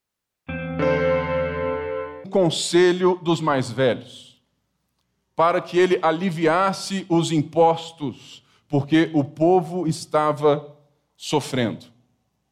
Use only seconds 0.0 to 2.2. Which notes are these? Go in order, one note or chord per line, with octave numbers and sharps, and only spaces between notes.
E2 C4
D3 C5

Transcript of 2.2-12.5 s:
conselho dos mais velhos, para que ele aliviasse os impostos, porque o povo estava sofrendo,